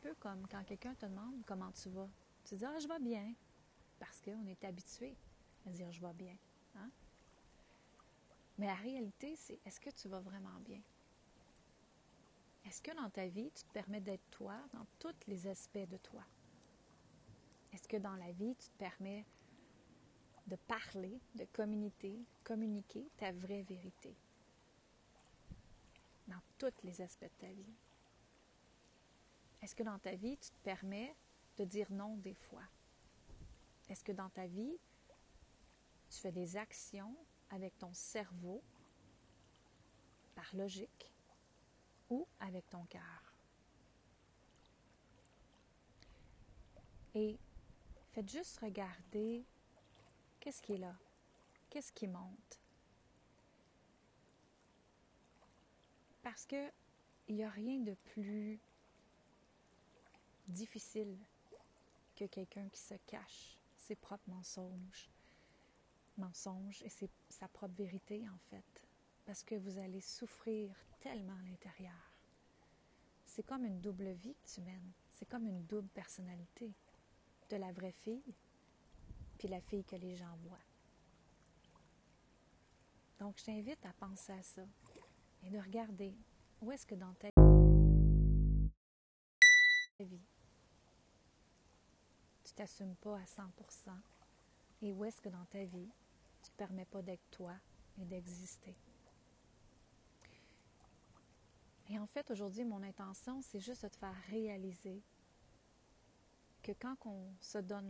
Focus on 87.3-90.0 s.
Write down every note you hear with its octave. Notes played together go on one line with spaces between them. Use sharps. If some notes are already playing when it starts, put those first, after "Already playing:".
G#1
B6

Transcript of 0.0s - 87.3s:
peu comme quand quelqu'un te demande comment tu vas? Tu dis, ah, je vais bien. Parce qu'on est habitué dire, je vais bien. Hein? Mais la réalité, c'est, est-ce que tu vas vraiment bien? Est-ce que dans ta vie, tu te permets d'être toi dans tous les aspects de toi? Est-ce que dans la vie, tu te permets de parler, de communiquer, communiquer ta vraie vérité? Dans tous les aspects de ta vie. Est-ce que dans ta vie, tu te permets de dire non des fois? Est-ce que dans ta vie, tu fais des actions avec ton cerveau, par logique, ou avec ton cœur? Et faites juste regarder Qu'est-ce qui est là? Qu'est-ce qui monte? Parce que il n'y a rien de plus difficile que quelqu'un qui se cache ses propres mensonges, mensonges et sa propre vérité en fait, parce que vous allez souffrir tellement à l'intérieur. C'est comme une double vie que tu mènes, c'est comme une double personnalité de la vraie fille puis la fille que les gens voient. Donc, je t'invite à penser à ça et de regarder où est-ce que dans ta